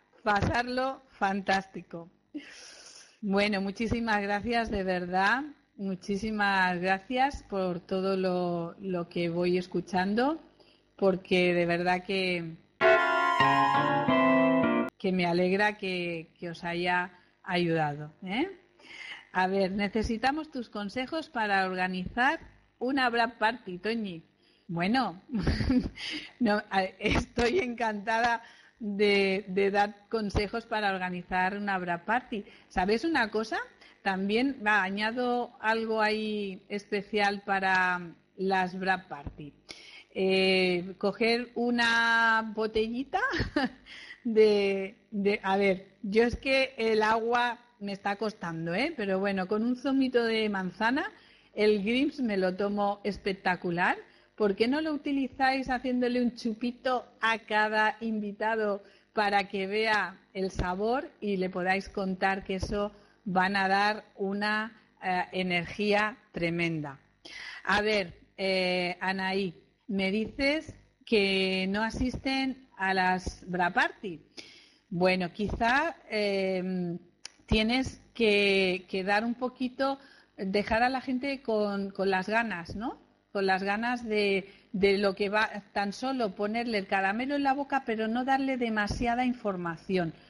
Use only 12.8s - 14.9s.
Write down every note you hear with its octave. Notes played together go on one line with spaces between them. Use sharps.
C#4 F4 F#4 A4 E5
B5 C6
C#3 G#5 A#5
A#2 D3 C#4
E3 C4 E5 C6
A#3 D4 F4